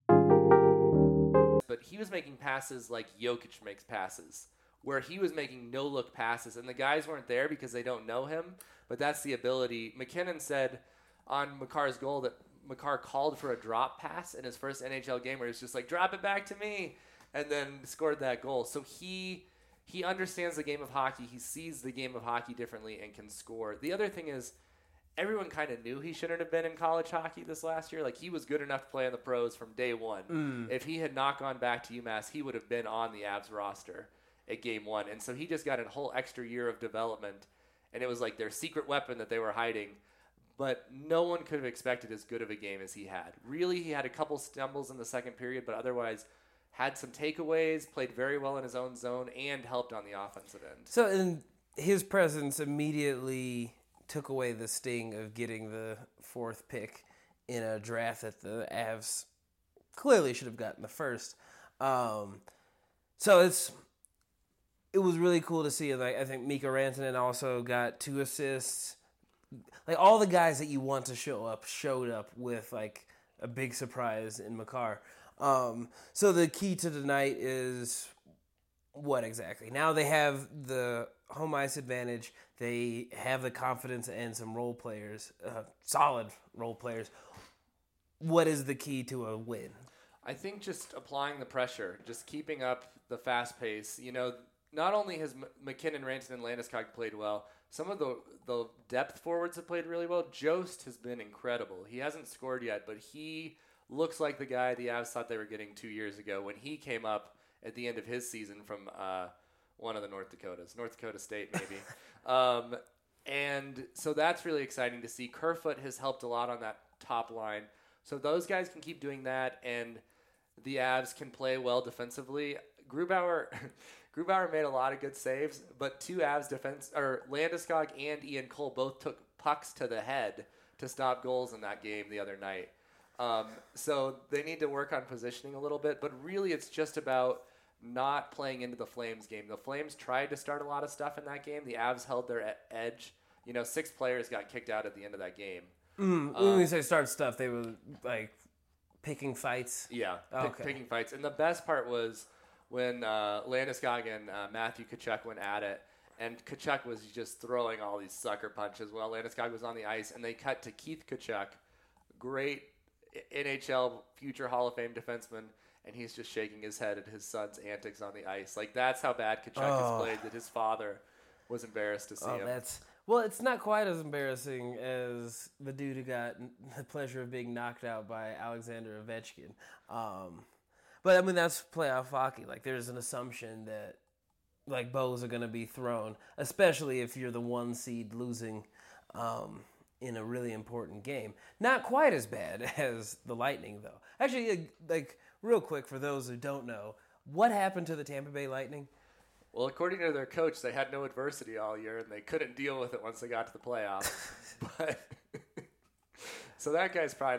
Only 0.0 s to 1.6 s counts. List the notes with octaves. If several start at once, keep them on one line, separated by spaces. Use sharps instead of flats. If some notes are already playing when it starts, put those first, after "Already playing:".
G#2 D#3 G3 C#4 F4 G#4
G4 A#4
G4 A#4
D#2 D#3 G3 C#4
G#4 C5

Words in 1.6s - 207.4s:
but he was making passes like Jokic makes passes. Where he was making no look passes and the guys weren't there because they don't know him, but that's the ability. MacKinnon said on Makar's goal that Makar called for a drop pass in his first NHL game where he was just like, drop it back to me, and then scored that goal. So he he understands the game of hockey. He sees the game of hockey differently and can score. The other thing is, everyone kind of knew he shouldn't have been in college hockey this last year. Like he was good enough to play in the pros from day one. Mm. If he had not gone back to UMass, he would have been on the Avs roster at game one. And so he just got a whole extra year of development, and it was like their secret weapon that they were hiding. But no one could have expected as good of a game as he had. Really, he had a couple stumbles in the second period, but otherwise had some takeaways, played very well in his own zone, and helped on the offensive end. So, and his presence immediately took away the sting of getting the fourth pick in a draft that the Avs clearly should have gotten the first. Um, so it's it was really cool to see. Like I think Mika Rantanen also got two assists. Like all the guys that you want to show up showed up with like a big surprise in Makar. Um, so the key to tonight is what exactly? Now they have the home ice advantage. They have the confidence and some role players, uh, solid role players. What is the key to a win? I think just applying the pressure, just keeping up the fast pace. You know, not only has M- MacKinnon, Ranton, and Landeskog played well, some of the the depth forwards have played really well. Jost has been incredible. He hasn't scored yet, but he looks like the guy the Avs thought they were getting two years ago when he came up at the end of his season from uh, one of the North Dakotas, North Dakota State maybe. um, and so that's really exciting to see. Kerfoot has helped a lot on that top line. So those guys can keep doing that, and the Avs can play well defensively. Grubauer, Grubauer made a lot of good saves, but two Avs defense or Landeskog and Ian Cole both took pucks to the head to stop goals in that game the other night. Um, so they need to work on positioning a little bit, but really it's just about not playing into the Flames game. The Flames tried to start a lot of stuff in that game. The Avs held their edge. You know, six players got kicked out at the end of that game. Mm, when they say start stuff, they were like picking fights. Yeah, pick, Okay. picking fights. And the best part was when uh, Landeskog and uh, Matthew Tkachuk went at it, and Tkachuk was just throwing all these sucker punches while Landeskog was on the ice, and they cut to Keith Tkachuk, great NHL future Hall of Fame defenseman, and he's just shaking his head at his son's antics on the ice. Like that's how bad Tkachuk Oh. has played that his father was embarrassed to see Oh, him. that's well. It's not quite as embarrassing as the dude who got the pleasure of being knocked out by Alexander Ovechkin. Um, but I mean, that's playoff hockey. Like, there's an assumption that like bows are going to be thrown, especially if you're the one seed losing um, in a really important game. Not quite as bad as the Lightning, though. Actually, like real quick for those who don't know, what happened to the Tampa Bay Lightning? Well, according to their coach, they had no adversity all year and they couldn't deal with it once they got to the playoffs. but so that guy's probably